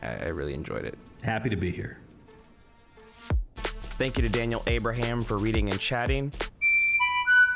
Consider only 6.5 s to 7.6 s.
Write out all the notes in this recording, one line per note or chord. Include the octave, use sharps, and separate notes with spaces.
D7
B5
F#6